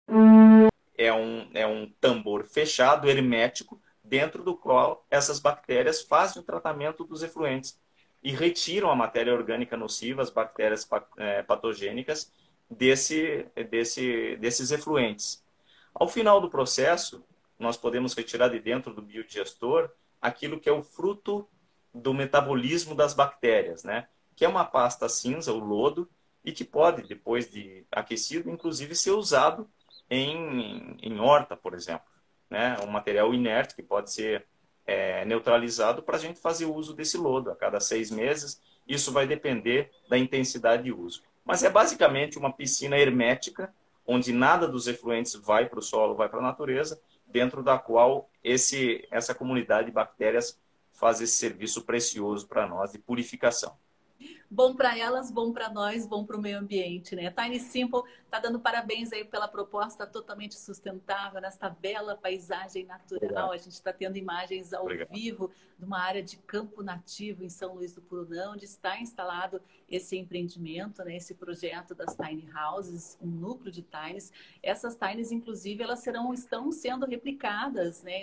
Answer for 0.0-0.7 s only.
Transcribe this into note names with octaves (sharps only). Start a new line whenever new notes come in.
A3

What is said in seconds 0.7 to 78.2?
é um, é um tambor fechado, hermético, dentro do qual essas bactérias fazem o tratamento dos efluentes e retiram a matéria orgânica nociva, as bactérias é, patogênicas desse, desse, desses efluentes. Ao final do processo, nós podemos retirar de dentro do biodigestor aquilo que é o fruto do metabolismo das bactérias, né? que é uma pasta cinza, o lodo, e que pode, depois de aquecido, inclusive ser usado em, em horta, por exemplo. Né? Um material inerte que pode ser é, neutralizado para a gente fazer uso desse lodo a cada seis meses. Isso vai depender da intensidade de uso. Mas é basicamente uma piscina hermética, onde nada dos efluentes vai para o solo, vai para a natureza, dentro da qual esse, essa comunidade de bactérias faz esse serviço precioso para nós de purificação. Bom para elas, bom para nós, bom para o meio ambiente, né? Tiny Simple está dando parabéns aí pela proposta totalmente sustentável nesta bela paisagem natural. Obrigado. A gente está tendo imagens ao Obrigado. vivo de uma área de campo nativo em São Luís do Purunã, onde está instalado esse empreendimento, né? Esse projeto das Tiny Houses, um núcleo de tines. Essas tines, inclusive, elas serão estão sendo replicadas, né?